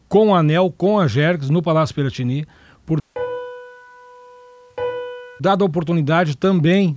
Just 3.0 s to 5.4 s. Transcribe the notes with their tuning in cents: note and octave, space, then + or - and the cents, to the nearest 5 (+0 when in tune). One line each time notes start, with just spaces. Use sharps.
B4 +0
B4 -5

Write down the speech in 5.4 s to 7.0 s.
dada a oportunidade, também,